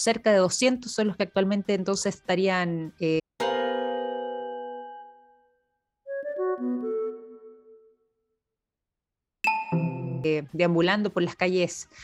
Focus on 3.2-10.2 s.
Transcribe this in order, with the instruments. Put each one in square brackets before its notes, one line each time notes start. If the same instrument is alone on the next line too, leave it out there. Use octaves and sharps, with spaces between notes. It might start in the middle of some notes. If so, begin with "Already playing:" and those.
[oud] B3 F5 [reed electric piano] G4 C5 [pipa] A#4 [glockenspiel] G#5 G6 F#7
[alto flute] C#5
D5
F#4
B3
A4
[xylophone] A5 E7
[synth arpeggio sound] C3 E3 F3